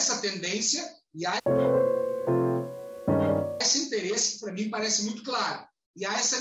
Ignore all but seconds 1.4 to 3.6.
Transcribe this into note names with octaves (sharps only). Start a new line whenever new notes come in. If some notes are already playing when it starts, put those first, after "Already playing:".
C3 F3 A3 C4 F4 C#5
C5
B4
C5
C3 F3 A3 C4 F4
G2 D#3 G#3 C#4 C#5
D5